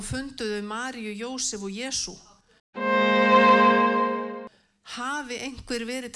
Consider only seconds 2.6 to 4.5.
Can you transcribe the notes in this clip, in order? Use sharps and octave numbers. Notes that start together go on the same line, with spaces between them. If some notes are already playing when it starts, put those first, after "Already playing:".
G#3 A#3 C5